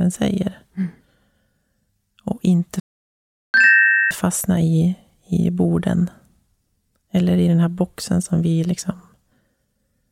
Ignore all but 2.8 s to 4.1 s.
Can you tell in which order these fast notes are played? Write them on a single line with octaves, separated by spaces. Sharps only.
G6 A6 E7 A#6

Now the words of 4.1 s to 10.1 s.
fastna i, i borden. Eller i den här boxen som vi liksom